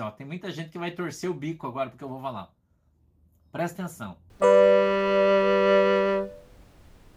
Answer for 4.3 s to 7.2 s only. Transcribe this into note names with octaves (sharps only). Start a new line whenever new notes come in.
G3 B4 D5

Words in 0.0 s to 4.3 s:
Ó. Tem muita gente que vai torcer o bico agora porque eu vou falar. Presta atenção.